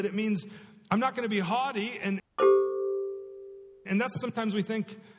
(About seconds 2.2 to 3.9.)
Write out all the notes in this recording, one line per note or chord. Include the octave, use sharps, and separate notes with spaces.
G4 A4 C5 D6